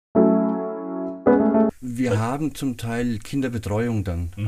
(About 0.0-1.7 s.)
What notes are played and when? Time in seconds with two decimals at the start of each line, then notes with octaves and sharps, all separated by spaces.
0.15 F#3 A3 C#4 E4 A4
1.26 G#3 B3 C#4 G#4
1.40 A3
1.54 A3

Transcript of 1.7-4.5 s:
Wir haben zum Teil Kinderbetreuung dann Mhm.